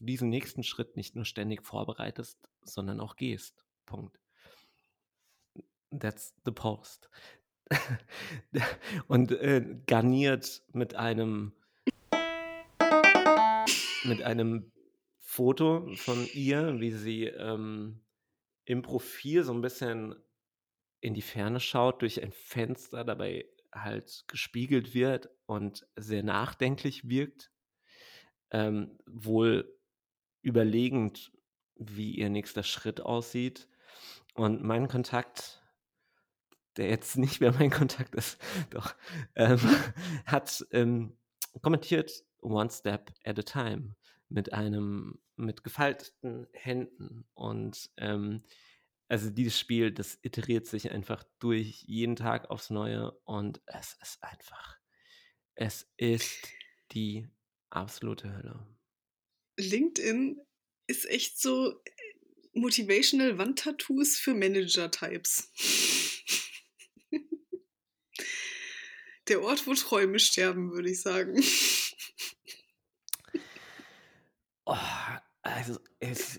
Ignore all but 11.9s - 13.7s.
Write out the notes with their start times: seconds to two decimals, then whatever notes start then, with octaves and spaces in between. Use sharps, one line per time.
12.13 E4
12.81 E4
12.91 D#4
13.04 G4
13.15 F#4
13.26 D#4
13.37 A3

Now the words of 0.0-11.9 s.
diesen nächsten Schritt nicht nur ständig vorbereitest, sondern auch gehst. Punkt. That's the post. und äh, garniert mit einem,